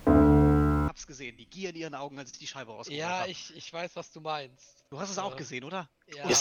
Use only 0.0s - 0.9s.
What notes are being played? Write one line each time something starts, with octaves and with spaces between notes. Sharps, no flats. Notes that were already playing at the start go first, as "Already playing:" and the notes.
D2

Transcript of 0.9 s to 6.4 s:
hab's gesehen. Die Gier in ihren Augen, als ich die Scheibe rausgeholt ja, hab. ich, ich weiß, was du meinst. Du hast es auch Äh, gesehen, oder? Ja, Und